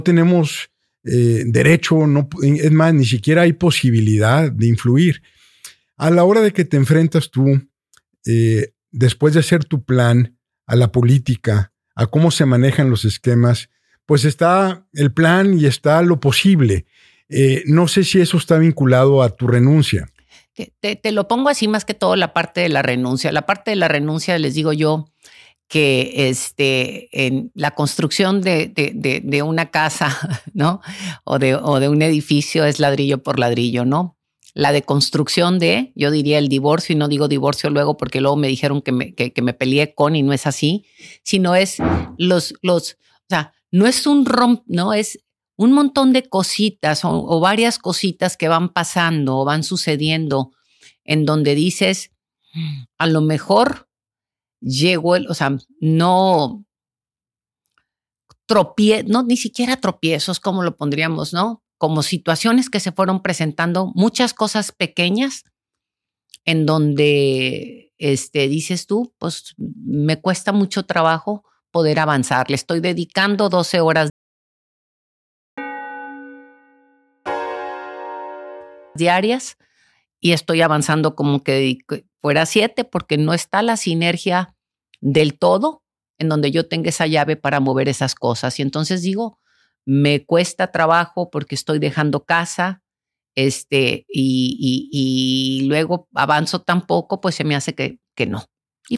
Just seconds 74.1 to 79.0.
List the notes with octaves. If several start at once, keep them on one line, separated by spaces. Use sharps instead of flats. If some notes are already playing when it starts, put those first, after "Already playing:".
C#4 B4
D4 F#4 A#4 C5 G#5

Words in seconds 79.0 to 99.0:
diarias y estoy avanzando como que fuera 7 porque no está la sinergia del todo en donde yo tenga esa llave para mover esas cosas. Y entonces digo, me cuesta trabajo porque estoy dejando casa, este, y, luego avanzo tan poco, pues se me hace que, que no. Y